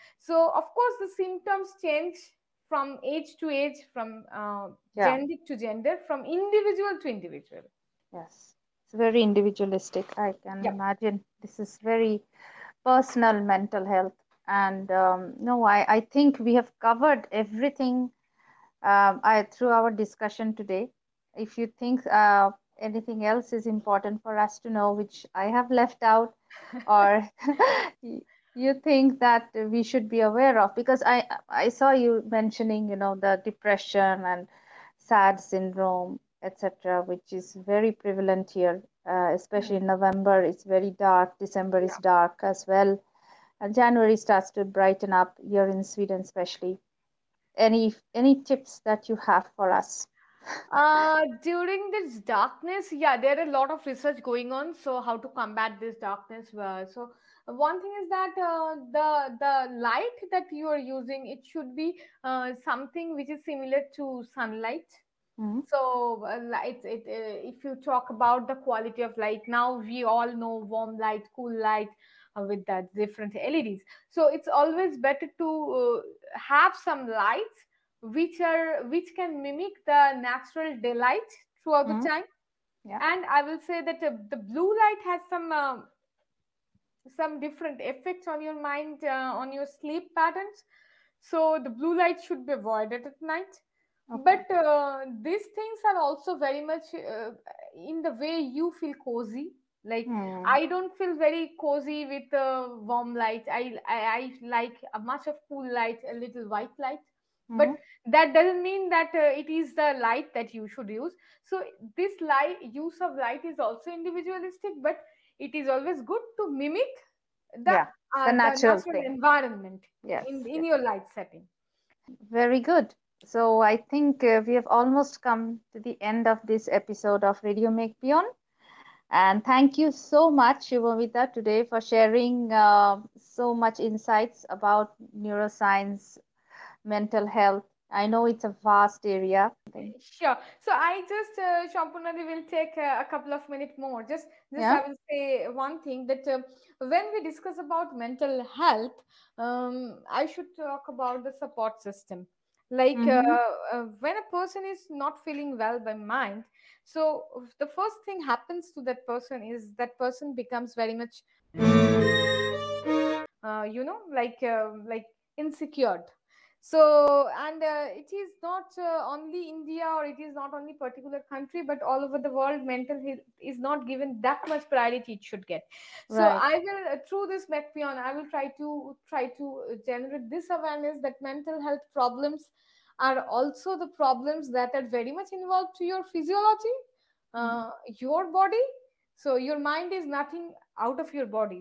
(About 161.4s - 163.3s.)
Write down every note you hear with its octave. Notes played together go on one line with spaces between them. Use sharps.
G#1 E3 A3 A#3 C#5 D6
G#4 C5 A#6
D5
D#4 A#4 C#5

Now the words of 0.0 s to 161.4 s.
so of course the symptoms change from age to age from uh, Yeah. gender to gender from individual to individual Yes. It's very individualistic. I can Yep. imagine this is very personal mental health. And um, no, I, I think we have covered everything um, I, through our discussion today. If you think uh, anything else is important for us to know, which I have left out, or you think that we should be aware of, because I I saw you mentioning, you know, the depression and SAD syndrome, etc., which is very prevalent here, uh, especially in November. It's very dark. December is dark as well. And January starts to brighten up here in Sweden, especially. Any any tips that you have for us? Uh, during this darkness, yeah, there are a lot of research going on. So how to combat this darkness? Uh, so one thing is that uh, the the light that you are using it should be uh, something which is similar to sunlight. Mhm. So uh, light, it, uh, if you talk about the quality of light, now we all know warm light, cool light with that different LEDs. So it's always better to uh, have some lights which are which can mimic the natural daylight throughout Mhm. the time Yeah. and i will say that uh, the blue light has some um some different effects on your mind uh, on your sleep patterns so the blue light should be avoided at night okay. but uh, these things are also very much uh, in the way you feel cozy like hmm. i don't feel very cozy with uh, warm light. I, I, I like a much of cool light a little white light. Hmm. but that doesn't mean that uh, it is the light that you should use. So this light use of light is also individualistic but it is always good to mimic the, yeah, uh, natural, the natural environment yes, in, in yes. your light setting. Very good. So i think uh, we have almost come to the end of this episode of radio make beyond and thank you so much, Subhamita, today for sharing uh, so much insights about neuroscience, mental health. I know it's a vast area. Sure. So I just, uh, Shampunadi will take uh, a couple of minutes more. Just, just yeah. I will say one thing that uh, when we discuss about mental health, um, I should talk about the support system like mm-hmm. uh, uh, when a person is not feeling well by mind so the first thing happens to that person is that person becomes very much